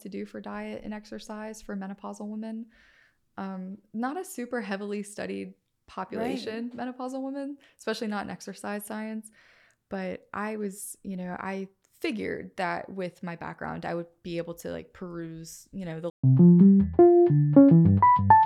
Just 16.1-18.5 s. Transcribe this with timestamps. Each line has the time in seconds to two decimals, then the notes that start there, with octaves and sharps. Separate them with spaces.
16.24 C3
16.39 F3
16.61 G3
16.81 E2
16.99 F4
17.30 D3
17.56 C#4
17.71 E3
17.85 G2
18.02 B5
18.18 G2
18.30 A5